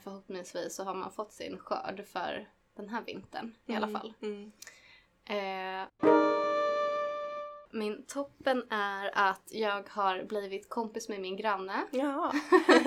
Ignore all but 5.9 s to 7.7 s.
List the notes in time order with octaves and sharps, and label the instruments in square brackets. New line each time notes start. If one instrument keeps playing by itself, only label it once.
[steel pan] D#4 G#4 A#4 [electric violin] D5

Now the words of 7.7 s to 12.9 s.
min toppen är att jag har blivit kompis med min granne. Ja,